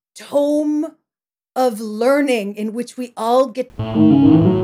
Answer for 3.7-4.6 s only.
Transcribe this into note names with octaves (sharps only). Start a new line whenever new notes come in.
A2
D#3 A3
C#3 C#4
D#3
A2
E3
A2 F#3